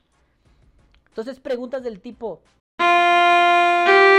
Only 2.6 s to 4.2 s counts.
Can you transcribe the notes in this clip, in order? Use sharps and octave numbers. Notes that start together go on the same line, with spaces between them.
F4
G4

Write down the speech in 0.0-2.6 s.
Entonces preguntas del tipo,